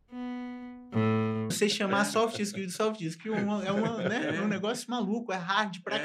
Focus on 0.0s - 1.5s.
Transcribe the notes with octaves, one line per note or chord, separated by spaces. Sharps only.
B3
A2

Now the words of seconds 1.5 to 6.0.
Você chamar soft skill de soft skill é, uma- é uma, né, é um negócio maluco, é hard pra É.